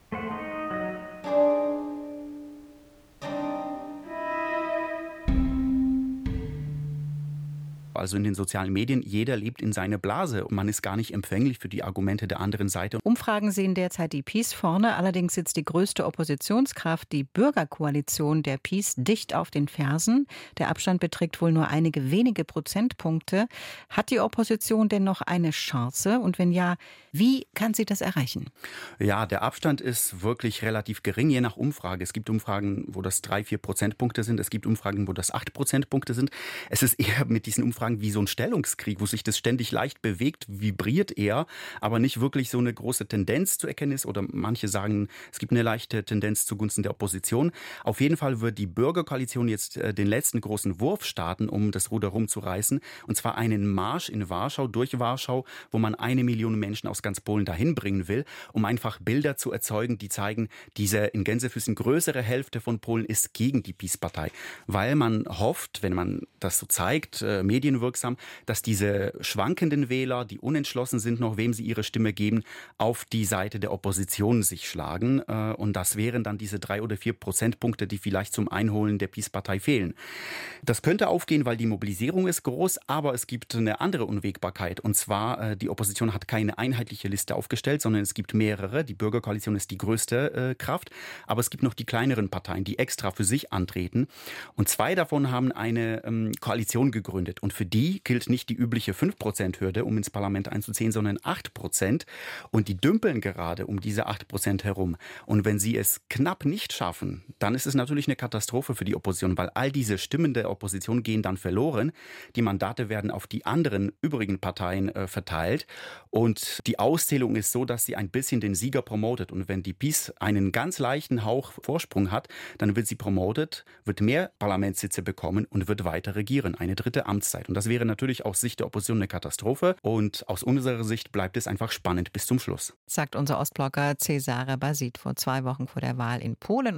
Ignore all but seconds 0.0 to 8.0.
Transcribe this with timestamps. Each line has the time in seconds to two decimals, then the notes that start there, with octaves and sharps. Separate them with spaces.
0.12 A3 C5 F#5
0.31 D#4
0.71 F#3 D#5
1.24 D4 D#4 G#4 C5 D5
3.22 G3 C4 D4 D#4 D5 D#5
4.07 E4 D#5
5.28 C4
6.26 D3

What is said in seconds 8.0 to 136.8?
Also in den sozialen Medien, jeder lebt in seine Blase und man ist gar nicht empfänglich für die Argumente der anderen Seite. Umfragen sehen derzeit die Peace vorne. Allerdings sitzt die größte Oppositionskraft, die Bürgerkoalition der Peace, dicht auf den Fersen. Der Abstand beträgt wohl nur einige wenige Prozentpunkte. Hat die Opposition denn noch eine Chance? Und wenn ja, wie kann sie das erreichen? Ja, der Abstand ist wirklich relativ gering, je nach Umfrage. Es gibt Umfragen, wo das drei, vier Prozentpunkte sind. Es gibt Umfragen, wo das acht Prozentpunkte sind. Es ist eher mit diesen Umfragen wie so ein Stellungskrieg, wo sich das ständig leicht bewegt, vibriert eher, aber nicht wirklich so eine große Tendenz zu erkennen ist. Oder manche sagen, es gibt eine leichte Tendenz zugunsten der Opposition. Auf jeden Fall wird die Bürgerkoalition jetzt äh, den letzten großen Wurf starten, um das Ruder rumzureißen. Und zwar einen Marsch in Warschau, durch Warschau, wo man eine Million Menschen aus ganz Polen dahin bringen bringen will, um einfach Bilder zu erzeugen, die zeigen, diese in Gänsefüßen größere Hälfte von Polen ist gegen die PiS-Partei, weil man hofft, wenn man das so zeigt, äh, medienwirksam, dass diese schwankenden Wähler, die unentschlossen sind, noch wem sie ihre Stimme geben, auf die Seite der Opposition sich schlagen. Äh, und das wären dann diese drei oder vier Prozentpunkte, die vielleicht zum Einholen der PiS-Partei fehlen. Das könnte aufgehen, weil die Mobilisierung ist groß, aber es gibt eine andere Unwägbarkeit. Und zwar, äh, die Opposition hat keine einheitliche Liste aufgestellt, sondern es gibt mehrere. Die Bürgerkoalition ist die größte äh, Kraft. Aber es gibt noch die kleineren Parteien, die extra für sich antreten. Und zwei davon haben eine ähm, Koalition gegründet. Und für die gilt nicht die übliche 5%-Hürde, um ins Parlament einzuziehen, sondern 8%. Und die dümpeln gerade um diese 8% herum. Und wenn sie es knapp nicht schaffen, dann ist es natürlich eine Katastrophe für die Opposition, weil all diese Stimmen der Opposition gehen dann verloren. Die Mandate werden auf die anderen übrigen Parteien äh, verteilt. Und die Auszählung ist so, dass sie ein bisschen den Sieger promotet. Und wenn die PiS einen ganz leichten Hauch Vorsprung hat, dann wird sie promotet, wird mehr Parlamentssitze bekommen und wird weiter regieren. Eine dritte Amtszeit. Und das wäre natürlich aus Sicht der Opposition eine Katastrophe. Und aus unserer Sicht bleibt es einfach spannend bis zum Schluss. Sagt unser Ostblocker Cesare Basit vor zwei Wochen vor der Wahl in Polen.